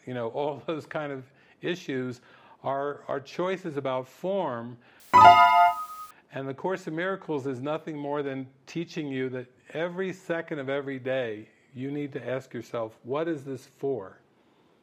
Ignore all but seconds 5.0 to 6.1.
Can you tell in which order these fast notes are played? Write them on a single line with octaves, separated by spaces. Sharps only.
B5 D#6 A5 F5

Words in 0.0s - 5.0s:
You know, all those kind of issues are, are choices about form.